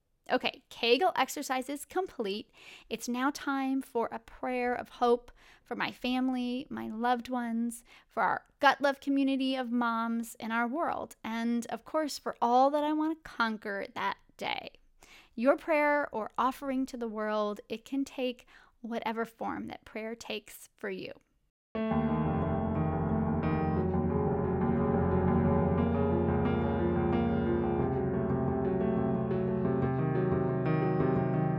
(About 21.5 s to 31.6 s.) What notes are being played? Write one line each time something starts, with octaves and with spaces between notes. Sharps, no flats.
A3
D#2
D#3
F1
A3
D#2
D#3
F1
A3
D#2
D#3
F1
F#3
D#2
C#3
F1
F#3
D#2
C#3
F1
F#3
D#2
C#3
F1
A#3
C#3
F3
C#2
A#3
C#3
F3
C#2
A#3
C#3
F3
C#2
C3
F#3
A3
C3
C3
F#3
A3
C3
C3
F#3
A3
C3
C3
D#3
F#3
C3
C3
D#3
F#3
C3
C3
D#3